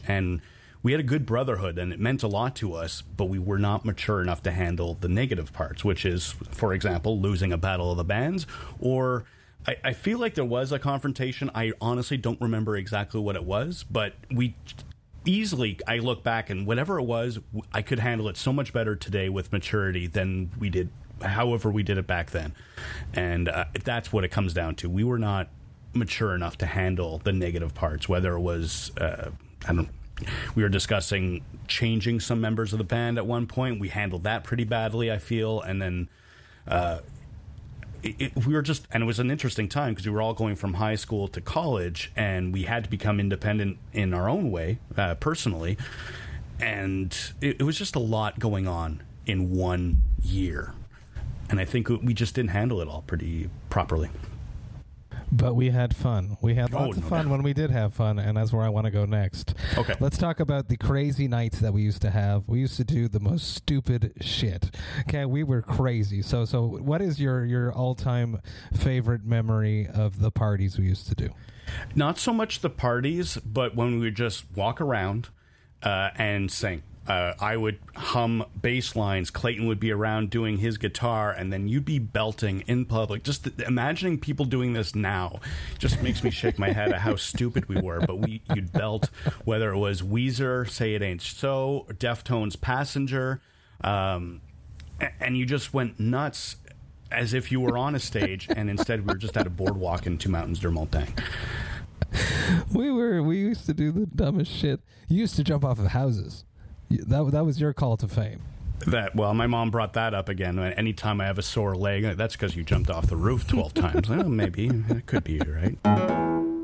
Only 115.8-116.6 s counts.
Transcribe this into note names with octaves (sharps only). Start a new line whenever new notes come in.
G#2
F#3
E2